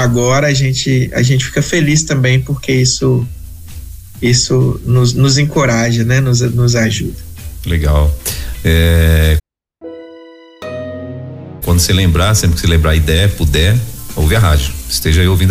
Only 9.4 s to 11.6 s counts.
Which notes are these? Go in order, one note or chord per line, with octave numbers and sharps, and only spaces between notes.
E4 B4 B5
F#2 C3 B3 D#5
D#3